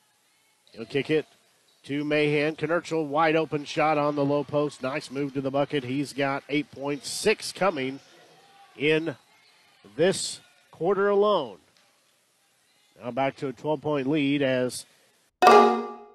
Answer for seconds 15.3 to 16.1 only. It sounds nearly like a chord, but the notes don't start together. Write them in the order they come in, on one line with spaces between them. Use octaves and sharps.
F#4 A#3 G#4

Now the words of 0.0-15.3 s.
He'll kick it to Mahan. Knerchel, wide open shot on the low post. Nice move to the bucket. He's got 8.6 coming in this quarter alone. Now back to a 12 point lead as